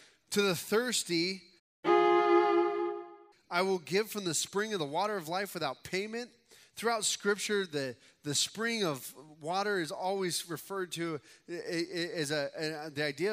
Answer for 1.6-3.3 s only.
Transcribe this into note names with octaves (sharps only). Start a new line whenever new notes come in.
F4 G#4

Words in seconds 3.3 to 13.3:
I will give from the spring of the water of life without payment. Throughout Scripture, the, the spring of water is always referred to as a, the idea